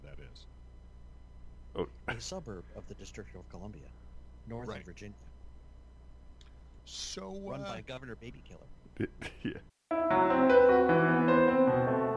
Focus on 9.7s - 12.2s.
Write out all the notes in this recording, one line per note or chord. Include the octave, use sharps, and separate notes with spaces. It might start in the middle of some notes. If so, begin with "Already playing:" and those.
E4
F#3
C4
B4
F#4
E3
B3
C5
C4
B2
A3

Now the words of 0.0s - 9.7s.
that is. Oh, A suburb of the District of Columbia, Northern Right. Virginia, So run uh, by Governor Baby Killer. yeah.